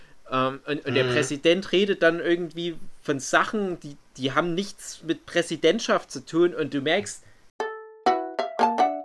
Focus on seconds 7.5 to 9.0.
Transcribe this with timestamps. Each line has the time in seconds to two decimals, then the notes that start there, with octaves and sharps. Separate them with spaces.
7.60 A4
8.06 E4 F#4 B4
8.39 E5 F5
8.59 A#3 A#4 A5
8.78 D4 E5 F#5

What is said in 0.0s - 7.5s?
Ähm, und, und, der mhm. Präsident redet dann irgendwie von Sachen, die, die haben nichts mit Präsidentschaft zu tun und du merkst,